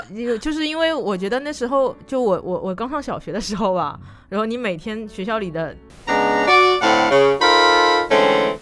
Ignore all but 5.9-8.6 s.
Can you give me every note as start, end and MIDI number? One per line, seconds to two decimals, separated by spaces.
6.08 6.47 49
6.08 6.47 56
6.08 6.47 59
6.08 6.47 62
6.08 6.47 82
6.48 6.75 66
6.48 6.75 74
6.82 7.08 45
6.82 7.08 50
6.82 7.08 60
6.82 7.08 64
6.82 7.08 77
6.82 7.08 78
7.11 7.33 49
7.41 8.03 63
7.41 8.03 65
7.41 8.03 69
7.41 8.03 70
7.41 8.03 72
7.41 8.03 83
8.10 8.50 50
8.10 8.50 52
8.10 8.50 56
8.10 8.50 57
8.10 8.50 60
8.10 8.50 61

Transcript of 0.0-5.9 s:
就是因为我觉得那时候就我我我刚上小学的时候吧，然后你每天学校里的。